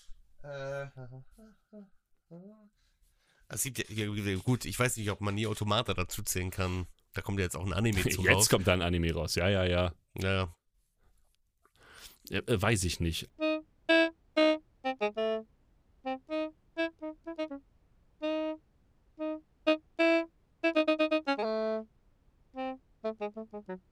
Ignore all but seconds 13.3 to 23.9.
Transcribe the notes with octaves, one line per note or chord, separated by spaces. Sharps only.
D#4
E4
D#4
C4
G#3
A3
C4
D#4
E4
D#4
E4
D#4
C#4
D#4
D#4
D#4
E4
E4
D#4
D#4
D#4
D#4
C#4
G#3
A3
C4
A3
G#3
A3
G#3
F#3